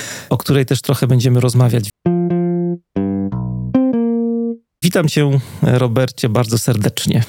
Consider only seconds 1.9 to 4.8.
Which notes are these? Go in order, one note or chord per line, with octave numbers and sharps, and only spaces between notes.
F3
F3
G2
B1
C4
A#3